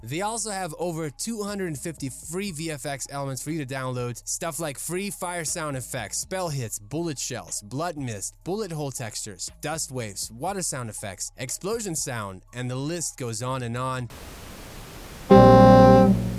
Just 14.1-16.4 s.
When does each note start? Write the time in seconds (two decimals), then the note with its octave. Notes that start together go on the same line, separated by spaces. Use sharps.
15.31 A#1 F#3 G3 C4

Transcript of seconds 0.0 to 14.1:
They also have over 250 free VFX elements for you to download. Stuff like free fire sound effects, spell hits, bullet shells, blood mist, bullet hole textures, dust waves, water sound effects, explosion sound, and the list goes on and on.